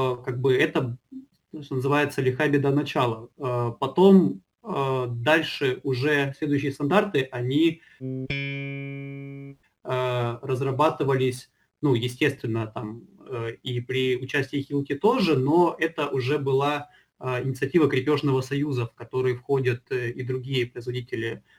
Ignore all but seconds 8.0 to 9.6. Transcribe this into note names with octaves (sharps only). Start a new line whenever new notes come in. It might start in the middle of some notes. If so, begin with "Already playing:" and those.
Already playing: C3
C#3